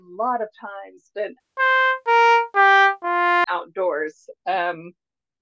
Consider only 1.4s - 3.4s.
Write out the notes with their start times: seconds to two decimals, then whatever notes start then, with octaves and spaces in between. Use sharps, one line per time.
1.59 C5
2.07 A#4
2.55 G4
3.05 F4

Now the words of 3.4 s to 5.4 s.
outdoors. Um,